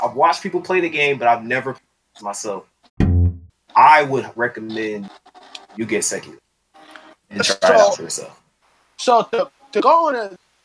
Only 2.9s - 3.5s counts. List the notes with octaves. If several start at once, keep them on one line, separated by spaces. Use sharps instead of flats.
F2